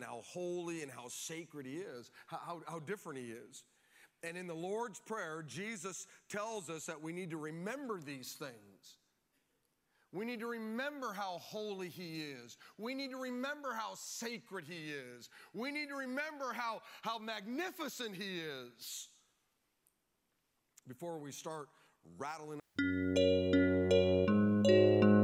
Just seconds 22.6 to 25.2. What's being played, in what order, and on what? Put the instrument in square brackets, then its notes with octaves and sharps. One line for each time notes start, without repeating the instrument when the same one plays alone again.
[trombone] F#2 [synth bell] C#4
[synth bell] A#4 C#5
C#4
A#4 C#5
[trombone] G#2 [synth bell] G#3
[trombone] G#2 [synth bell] F#4 C#5
[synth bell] G#3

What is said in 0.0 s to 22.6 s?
how holy and how sacred He is, how, how different He is. And in the Lord's Prayer, Jesus tells us that we need to remember these things. We need to remember how holy He is. We need to remember how sacred He is. We need to remember how, how magnificent He is before we start rattling